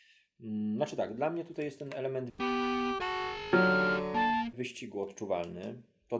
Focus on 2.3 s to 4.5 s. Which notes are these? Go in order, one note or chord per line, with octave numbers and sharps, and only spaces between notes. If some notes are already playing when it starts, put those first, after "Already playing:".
B3 G4
F#4 G#4 A5
D3 F#3 D#4 G4 F6
A#3 A5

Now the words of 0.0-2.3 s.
Mm, znaczy tak, dla mnie tutaj jest ten element